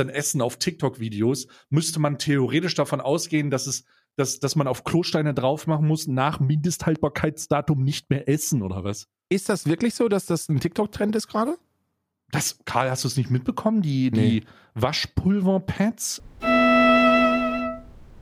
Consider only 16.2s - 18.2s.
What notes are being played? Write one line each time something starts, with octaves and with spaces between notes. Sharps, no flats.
B3 E5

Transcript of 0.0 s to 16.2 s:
dann essen auf TikTok-Videos, müsste man theoretisch davon ausgehen, dass es, dass, dass man auf Klosteine drauf machen muss, nach Mindesthaltbarkeitsdatum nicht mehr essen oder was? Ist das wirklich so, dass das ein TikTok-Trend ist gerade? Das, Karl, hast du es nicht mitbekommen? Die, Nee. die Waschpulver-Pads,